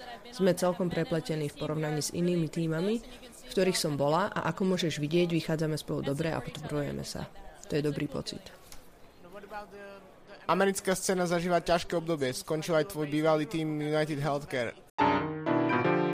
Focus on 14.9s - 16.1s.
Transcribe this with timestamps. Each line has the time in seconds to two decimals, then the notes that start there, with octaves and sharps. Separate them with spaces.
14.98 C2 F#2 D4 G#4 A5 A#5
15.20 D#3
15.46 B2 D#3 D4 E4
15.69 G#1 B2 F4 B5 G6 D7
15.84 D3 F3 G4 C5